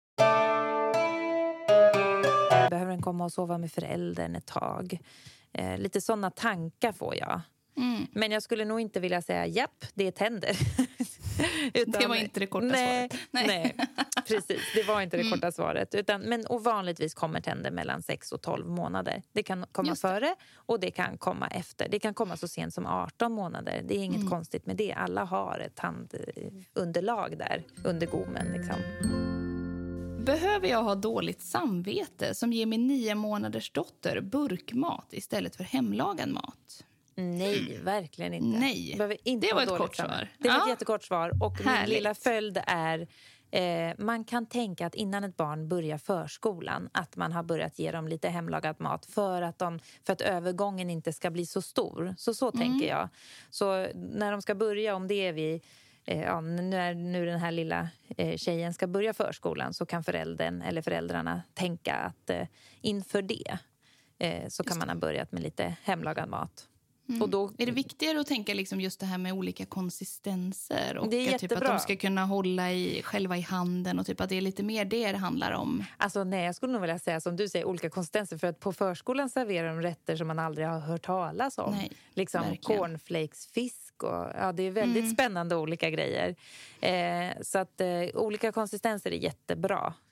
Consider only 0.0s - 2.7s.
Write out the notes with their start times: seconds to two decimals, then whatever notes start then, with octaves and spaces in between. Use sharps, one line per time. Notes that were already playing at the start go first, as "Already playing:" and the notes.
0.18 A3 D4 A4
0.94 E4
1.68 G#3
1.94 G3
2.23 C#5 D5
2.50 B2 E3 F#4